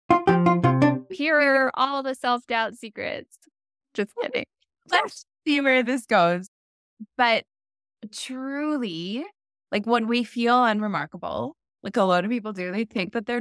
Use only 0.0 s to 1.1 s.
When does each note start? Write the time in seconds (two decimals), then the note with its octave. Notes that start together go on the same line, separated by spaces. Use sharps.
0.11 F4
0.27 F3 G4
0.46 F4
0.64 C3 F4
0.82 D4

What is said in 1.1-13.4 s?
Here are all the self doubt secrets. Just kidding. Let's see where this goes. But truly, like when we feel unremarkable, like a lot of people do, they think that they're